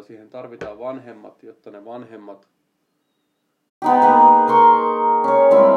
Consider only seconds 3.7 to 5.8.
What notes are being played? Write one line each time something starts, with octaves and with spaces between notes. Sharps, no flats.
B3 D#4 G4
A#3 G#4 B4
A#4 A#5 C6 C#6
C#4 C#5
G3 G#3 C4 E4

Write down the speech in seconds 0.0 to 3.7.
Siihen tarvitaan vanhemmat, jotta ne vanhemmat